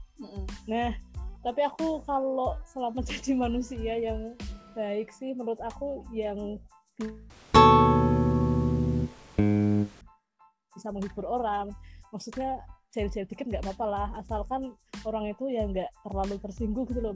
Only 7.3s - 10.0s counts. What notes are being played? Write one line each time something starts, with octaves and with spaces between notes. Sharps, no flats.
D#2 B2 A4 C#5
G#2